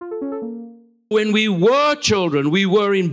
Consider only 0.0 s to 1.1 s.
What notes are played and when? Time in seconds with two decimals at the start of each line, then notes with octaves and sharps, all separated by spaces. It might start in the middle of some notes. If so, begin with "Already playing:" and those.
0.01 F4
0.11 A4
0.21 C#4
0.32 A4
0.42 A#3